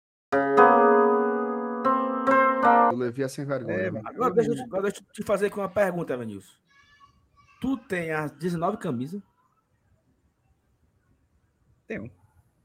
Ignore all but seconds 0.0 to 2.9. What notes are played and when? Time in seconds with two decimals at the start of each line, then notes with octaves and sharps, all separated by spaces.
0.32 C#3
0.57 A#3 B3 G#4
1.85 C4
2.27 C4 C5
2.62 A#3 D4